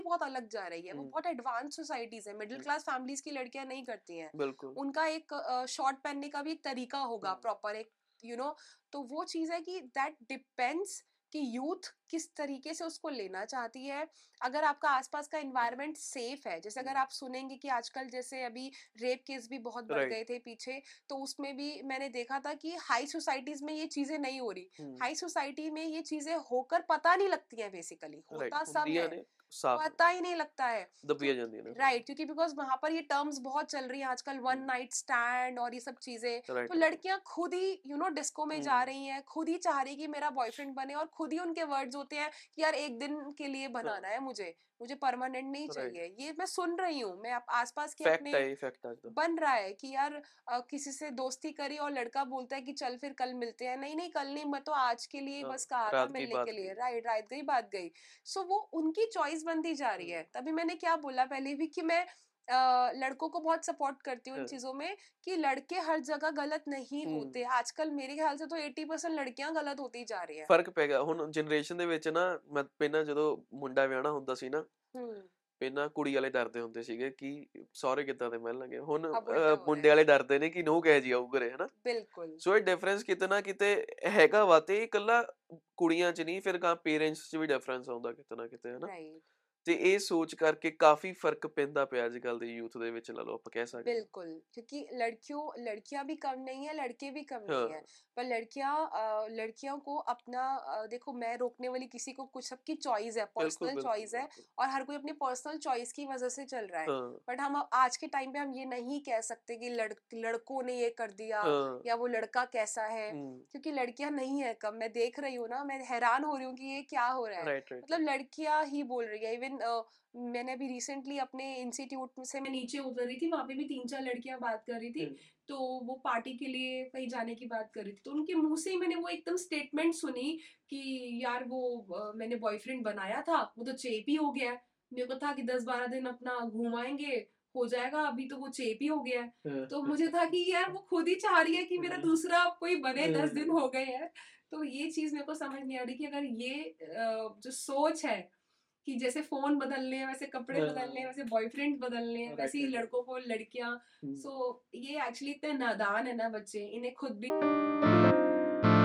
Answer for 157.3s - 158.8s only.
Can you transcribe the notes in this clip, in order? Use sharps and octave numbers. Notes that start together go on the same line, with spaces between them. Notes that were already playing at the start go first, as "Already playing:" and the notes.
Already playing: D#4 G4
D4
A2 F3 A3 D4 D#4
F4
C4 D#4
A2 F3 A3 D4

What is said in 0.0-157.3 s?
बहुत अलग जा रही है। वो बहुत एडवांस सोसाइटीज है। मिडिल क्लास फैमिलीज़ की लड़कियाँ नहीं करती हैं। उनका एक शॉर्ट पहनने का भी एक तरीका होगा प्रॉपर एक यू नो तो वो चीज़ है कि दैट डिपेंड्स कि यूथ किस तरीके से उसको लेना चाहती है। अगर आपका आसपास का इन्वायरमेंट सेफ़ है जैसे अगर आप सुनेंगे कि आजकल जैसे अभी रेप केस भी बहुत बढ़ गए थे पीछे तो उसमें भी मैंने देखा था कि हाई सोसाइटीज में ये चीज़ें नहीं हो रही। हाई सोसाइटी में ये चीज़ें होकर पता नहीं लगती हैं बेसिकली होता सब है पता ही नहीं लगता है। दबिया जाती है राइट क्योंकि बिकॉज़ वहाँ पर ये टर्म्स बहुत चल रही है आजकल वन नाइट स्टैंड और ये सब चीज़ें। तो लड़कियाँ खुद ही यू नो डिस्को में जा रही हैं खुद ही चाह रही कि मेरा बॉयफ्रेंड बने और खुद ही उनके वर्ड्स होते हैं कि यार एक दिन के लिए बनाना है मुझे मुझे परमानेंट नहीं चाहिए। ये मैं सुन रही हूँ मैं आसपास के अपने। बन रहा है कि यार किसी से दोस्ती करी और लड़का बोलता है कि चल फिर कल मिलते हैं। नहीं नहीं कल नहीं मैं तो आज के लिए बस कहा था मिलने के लिए। राइट रात गई बात गई। सो वो उनकी चॉइस बनती जा रही है तभी मैंने क्या बोला पहले भी कि मैं Uh, लड़कों को बहुत सपोर्ट करती हूँ इन चीजों में कि लड़के हर जगह गलत नहीं होते आजकल मेरे ख्याल से तो 80% परसेंट लड़कियां गलत होती जा रही है ਫਰਕ ਪੈ ਗਿਆ ਹੁਣ ਜਨਰੇਸ਼ਨ ਦੇ ਵਿੱਚ ਨਾ ਮੈਂ ਪਹਿਲਾਂ ਜਦੋਂ ਮੁੰਡਾ ਵਿਆਹਣਾ ਹੁੰਦਾ ਸੀ ਨਾ ਪਹਿਲਾਂ ਕੁੜੀ ਵਾਲੇ ਡਰਦੇ ਹੁੰਦੇ ਸੀਗੇ ਕਿ ਸਹੁਰੇ ਕਿੱਦਾਂ ਦੇ ਮਿਲਣਗੇ ਹੁਣ ਮੁੰਡੇ ਵਾਲੇ ਡਰਦੇ ਨੇ ਕਿ ਨੋ ਕਹਿ ਜੀ ਆਊ ਘਰੇ ਹਨਾ ਬਿਲਕੁਲ ਸੋ ਇਹ ਡਿਫਰੈਂਸ ਕਿਤਨਾ ਕਿਤੇ ਹੈਗਾ ਵਾ ਤੇ ਇਕੱਲਾ ਕੁੜੀਆਂ 'ਚ ਨਹੀਂ ਫਿਰ ਕਾ ਪੇਰੈਂਟਸ 'ਚ ਵੀ ਡਿਫਰੈਂਸ ਆਉਂਦਾ ਕਿਤਨਾ ਕਿਤੇ ਹਨਾ ਰਾਈਟ ਤੇ ਇਹ ਸੋਚ ਕਰਕੇ ਕਾਫੀ ਫਰਕ ਪੈਂਦਾ ਪਿਆ ਅੱਜ ਕੱਲ ਦੇ ਯੂਥ ਦੇ ਵਿੱਚ ਲਾ ਲਓ ਆਪਾਂ ਕਹਿ ਸਕਦੇ बिल्कुल क्योंकि लड़कियों लड़कियां भी कम नहीं है लड़के भी कम नहीं है पर लड़कियां अ, लड़कियों को अपना अ, देखो मैं रोकने वाली किसी को कुछ सबकी चॉइस है बिल्कुल पर्सनल बिल्कुल चॉइस है बिल्कुल और हर कोई अपनी पर्सनल चॉइस की वजह से चल रहा है हाँ बट हम अब- आज के टाइम पे हम ये नहीं कह सकते कि लड़ लड़कों ने ये कर दिया हाँ या वो लड़का कैसा है हम्म, क्योंकि लड़कियां नहीं है कम मैं देख रही हूँ ना मैं हैरान हो रही हूँ कि ये क्या हो रहा है राइट राइट मतलब लड़कियां ही बोल रही है इवन मैंने अभी रिसेंटली अपने इंस्टीट्यूट से मैं नीचे उतर रही थी वहाँ पे भी तीन चार लड़कियाँ बात कर रही थी। तो वो पार्टी के लिए कहीं जाने की बात कर रही थी। तो उनके मुँह से ही मैंने वो एकदम स्टेटमेंट सुनी कि यार वो अ, मैंने बॉयफ्रेंड बनाया था वो तो चेप ही हो गया है। मेरे को था कि दस बारह दिन अपना घुमाएँगे हो जाएगा अभी तो वो चेप ही हो गया है। हाँ, तो मुझे था कि यार वो खुद ही चाह रही है कि मेरा दूसरा कोई बने दस दिन हो गए हैं। तो ये चीज़ मेरे को समझ नहीं आ रही कि अगर ये जो सोच है कि जैसे फोन बदलने हैं वैसे कपड़े हाँ। बदलने हैं वैसे बॉयफ्रेंड बदलने हैं Right, वैसे ही right, right. लड़कों को लड़कियां हम्म, सो ये एक्चुअली इतने नादान है ना बच्चे इन्हें खुद भी